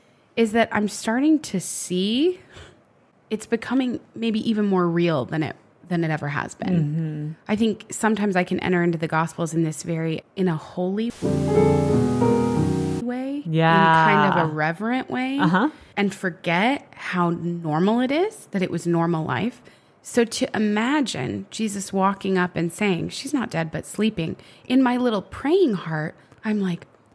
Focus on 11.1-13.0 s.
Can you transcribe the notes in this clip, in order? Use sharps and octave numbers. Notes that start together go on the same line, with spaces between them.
F2 D3 G3
G#4
F2 D3 G3 A4
B2 G#3
B2 G#3 A#4
F#2 D#3 F#3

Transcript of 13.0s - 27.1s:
way, Yeah. in kind of a reverent way, Uh-huh. and forget how normal it is that it was normal life. So to imagine Jesus walking up and saying, "She's not dead but sleeping," in my little praying heart, I'm like,